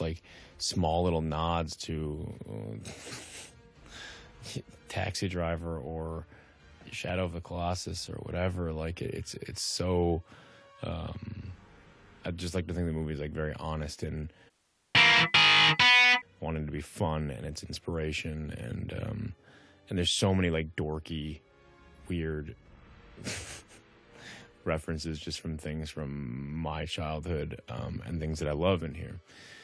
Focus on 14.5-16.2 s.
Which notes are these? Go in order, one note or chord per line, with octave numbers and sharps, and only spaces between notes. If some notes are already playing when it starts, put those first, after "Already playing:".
E3 A#3
D#3 G#4
B3